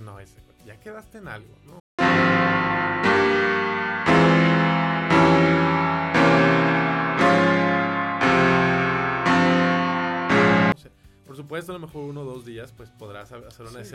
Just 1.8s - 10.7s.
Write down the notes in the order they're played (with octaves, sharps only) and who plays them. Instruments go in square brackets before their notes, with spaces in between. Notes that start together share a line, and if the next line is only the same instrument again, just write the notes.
[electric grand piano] G#1 G2 F3 C4 F4
G2 G3 A#3
E2 E3 G#3 C4 F4
F2 E3 G3 C#4 E4
C2 C3 E3 A#3 C#4
G#2 F3 G#3 C#4 F4
C#2 C3 F3
G2 F3 C4
A#1 G#2 F3 G#3 C#4